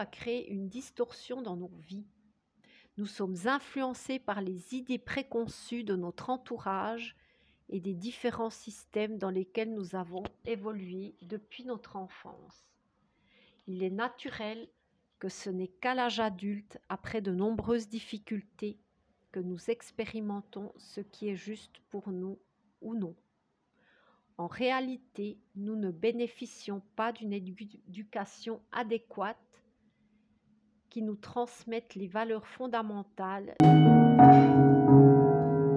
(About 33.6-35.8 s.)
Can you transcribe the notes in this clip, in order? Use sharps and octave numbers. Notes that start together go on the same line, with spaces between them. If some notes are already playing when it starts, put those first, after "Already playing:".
Already playing: D#3 F#5
A#3
C#3 F#5
C#3
C#3